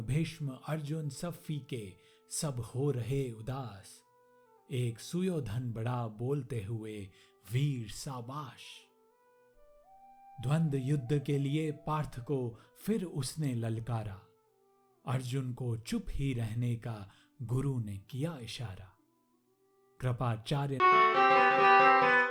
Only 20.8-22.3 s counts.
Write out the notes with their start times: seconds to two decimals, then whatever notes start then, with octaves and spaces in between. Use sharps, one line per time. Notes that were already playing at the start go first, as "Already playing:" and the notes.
Already playing: F#4
20.92 A3
21.14 C4 G4
21.30 C4
21.36 B3
21.51 C4
21.57 B3 G4
21.79 C4
22.02 B3